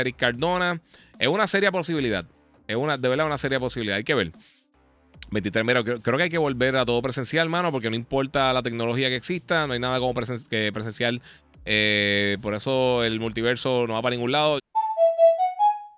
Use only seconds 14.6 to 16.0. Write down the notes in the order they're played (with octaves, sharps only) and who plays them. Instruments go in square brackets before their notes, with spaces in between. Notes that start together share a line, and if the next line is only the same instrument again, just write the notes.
[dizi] A5
E5
E5
F#5
G#5